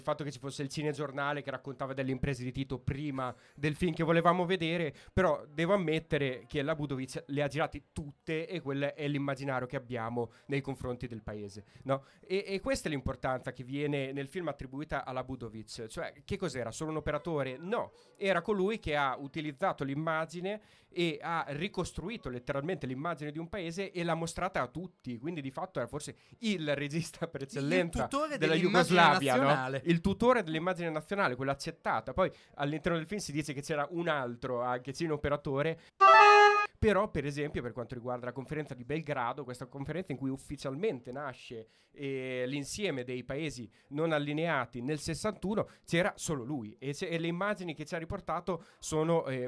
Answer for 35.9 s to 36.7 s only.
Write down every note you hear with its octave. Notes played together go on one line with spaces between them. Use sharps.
G4
E5
A5
G#4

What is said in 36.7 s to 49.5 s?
però per esempio per quanto riguarda la conferenza di Belgrado, questa conferenza in cui ufficialmente nasce eh, l'insieme dei paesi non allineati nel 61, c'era solo lui e, e le immagini che ci ha riportato sono eh,